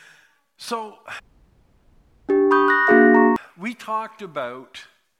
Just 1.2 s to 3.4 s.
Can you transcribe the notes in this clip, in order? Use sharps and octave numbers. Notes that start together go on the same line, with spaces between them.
D4 G4
B5 C#6 D#6 G6
F#6 A#6
A#3 D4 F#4 G#4 F5 A#6
A#5 C#6